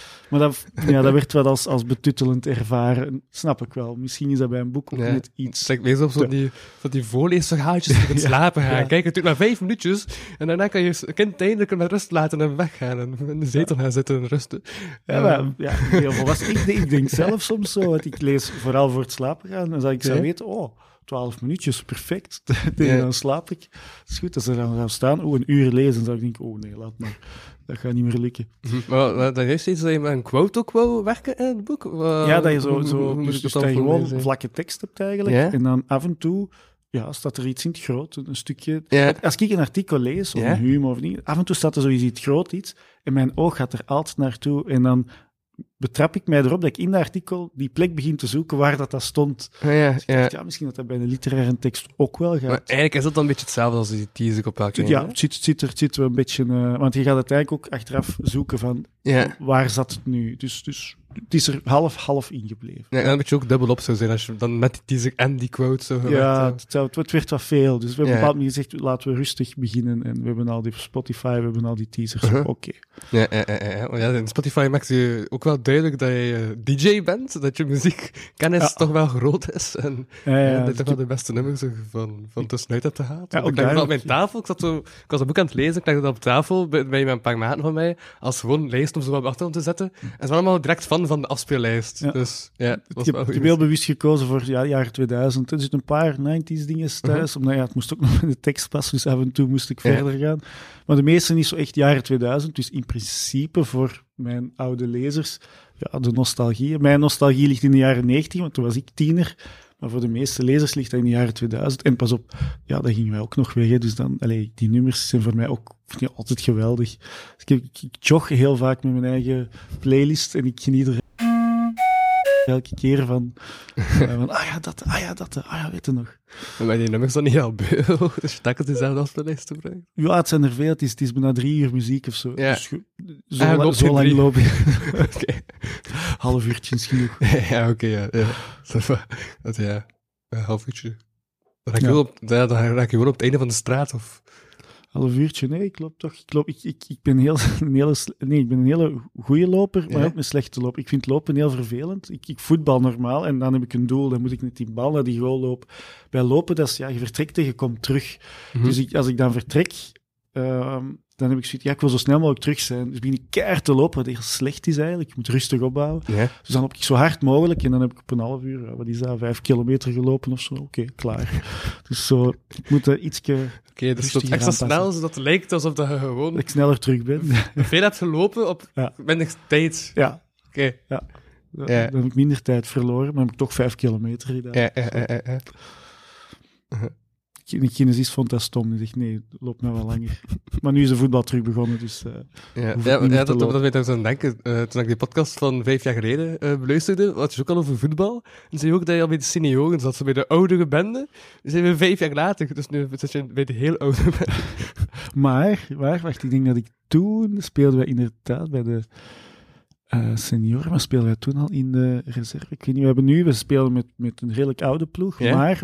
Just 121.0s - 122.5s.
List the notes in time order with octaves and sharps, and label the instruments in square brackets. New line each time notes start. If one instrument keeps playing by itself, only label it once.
[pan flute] A#3
F#5
C#5